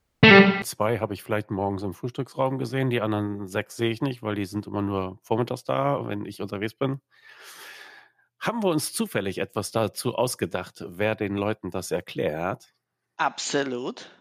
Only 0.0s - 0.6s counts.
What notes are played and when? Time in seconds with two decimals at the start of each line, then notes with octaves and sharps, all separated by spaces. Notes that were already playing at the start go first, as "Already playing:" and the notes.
0.23 A3
0.31 G3